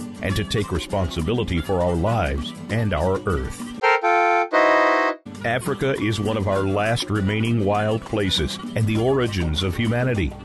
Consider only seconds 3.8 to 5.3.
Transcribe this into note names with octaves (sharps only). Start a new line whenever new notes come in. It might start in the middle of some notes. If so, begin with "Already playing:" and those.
A4 A#4 C5 G5 C6 F6
F4 A4 G5
D#4 E4 F#4 B4 C5 D#5